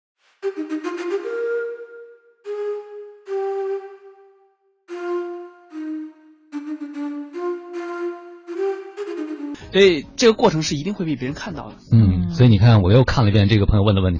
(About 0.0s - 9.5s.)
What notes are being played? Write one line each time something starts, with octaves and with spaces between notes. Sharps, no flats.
G4
D#4
D#4
F4
F4
G4
A#4
G#4
G4
F4
D#4
D4
D#4
D4
D4
F4
F4
F4
G4
G#4
F4
D#4
D#4
D4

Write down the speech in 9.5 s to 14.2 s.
所以这个过程是一定会被别人看到的。嗯，所以你看，我又看了一遍这个朋友问的问题。